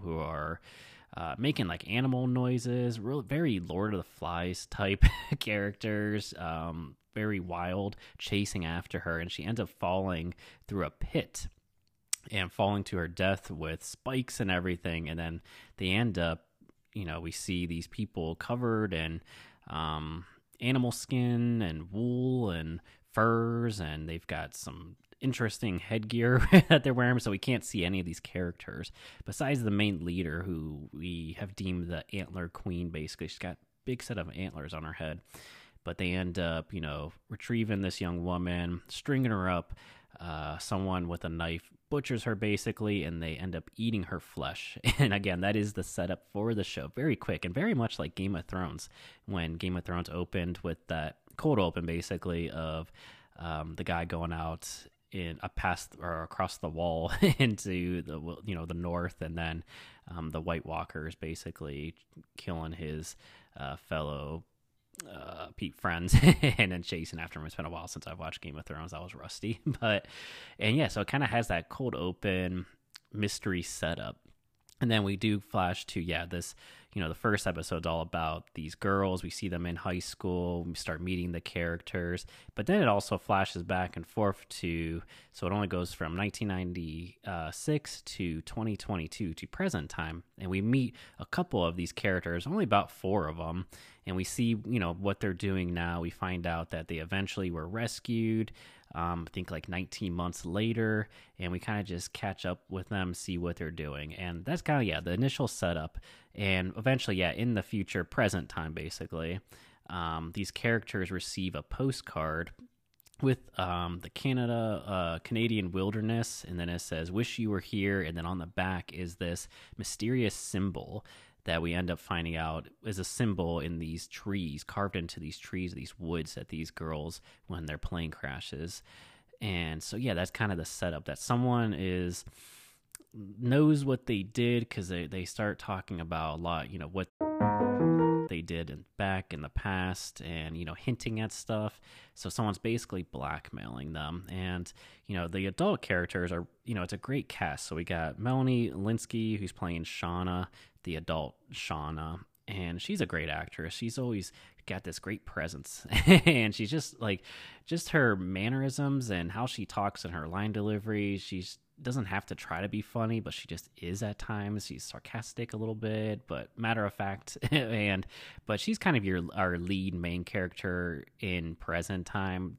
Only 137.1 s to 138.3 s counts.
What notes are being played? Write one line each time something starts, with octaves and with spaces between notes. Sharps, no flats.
D#4
G#2
B3
E3
A#4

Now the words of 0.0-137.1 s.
who are uh, making like animal noises, real very Lord of the Flies type characters. Um, very wild, chasing after her, and she ends up falling through a pit and falling to her death with spikes and everything. And then they end up, you know, we see these people covered in um, animal skin and wool and furs, and they've got some interesting headgear that they're wearing, so we can't see any of these characters besides the main leader, who we have deemed the antler queen. Basically, she's got big set of antlers on her head, but they end up, you know, retrieving this young woman, stringing her up. Uh, someone with a knife butchers her basically, and they end up eating her flesh. And again, that is the setup for the show. Very quick and very much like Game of Thrones. When Game of Thrones opened with that cold open, basically of um, the guy going out in a past or across the wall into the you know the north, and then um, the White Walkers basically killing his uh, fellow uh, Pete friends and then chasing after him. It's been a while since I've watched Game of Thrones. I was rusty, but and yeah, so it kind of has that cold open mystery setup and then we do flash to yeah this you know the first episode's all about these girls. We see them in high school. We start meeting the characters. But then it also flashes back and forth to so it only goes from 1996 to 2022 to present time. And we meet a couple of these characters only about four of them and we see you know what they're doing now. We find out that they eventually were rescued um, I think like 19 months later, and we kind of just catch up with them, see what they're doing. And that's kind of, yeah, the initial setup. And eventually, yeah, in the future, present time, basically, um, these characters receive a postcard with um, the Canada uh, Canadian wilderness, and then it says "Wish you were here," and then on the back is this mysterious symbol that we end up finding out is a symbol in these trees, carved into these trees, these woods that these girls when their plane crashes. And so yeah, that's kind of the setup that someone is knows what they did because they, they start talking about a lot you know what